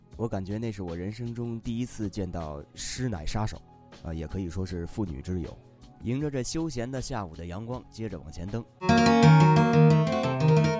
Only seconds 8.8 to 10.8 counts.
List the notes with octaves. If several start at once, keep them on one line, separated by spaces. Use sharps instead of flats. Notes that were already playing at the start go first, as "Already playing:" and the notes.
Already playing: F#3
A#3
A#4
C#4
D#3 A#4
F#3
A#3
D#3
A3
C4
F#4
C3 A4
D#3
A#4
A3
A#4